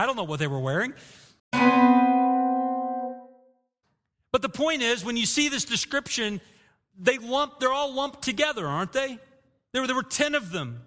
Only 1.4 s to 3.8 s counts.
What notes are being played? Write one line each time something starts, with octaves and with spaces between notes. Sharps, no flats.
B3 C4 B4 G#5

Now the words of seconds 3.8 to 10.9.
But the point is, when you see this description, they lump, they're all lumped together, aren't they? There were, there were 10 of them.